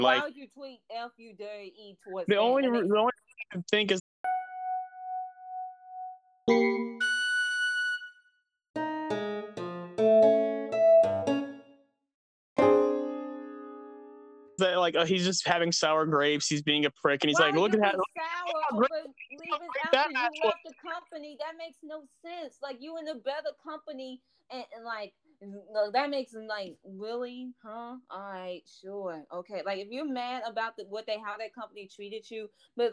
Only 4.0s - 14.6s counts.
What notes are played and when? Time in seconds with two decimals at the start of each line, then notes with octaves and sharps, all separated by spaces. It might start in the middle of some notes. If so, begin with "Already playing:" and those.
4.24 F#5
6.48 A#3 G4 B5 C7 C#7
7.00 F#6
8.76 D#4
9.10 G#3
9.57 F3
9.98 A3
10.22 C#4
10.72 E5
11.03 G2
11.27 C#4
12.58 C4 D4 G#4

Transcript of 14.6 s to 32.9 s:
that like oh, he's just having sour grapes. He's being a prick, and he's Why like, look at that. sour over leaving great after that you left the company. That makes no sense. Like you in a better company, and, and like no, that makes him like really, huh? All right, sure, okay. Like if you're mad about the, what they how that company treated you, but